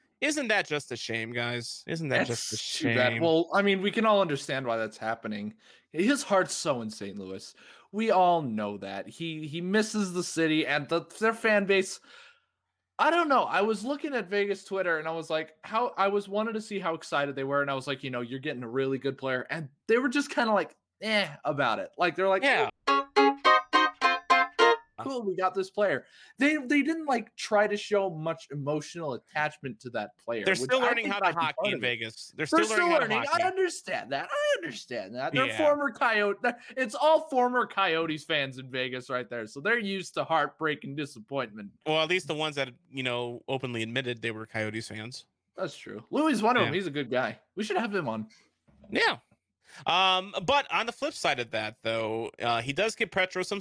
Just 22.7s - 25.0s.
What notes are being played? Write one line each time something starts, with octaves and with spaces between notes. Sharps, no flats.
C#4 G#4 C#5
C#4 G#4 C#5
D#4 F#4 C5 D#5
D#4 F#4 C5 D#5
C4 F4 C5
C4 F4 C5
A#3 F4 A#4 D#5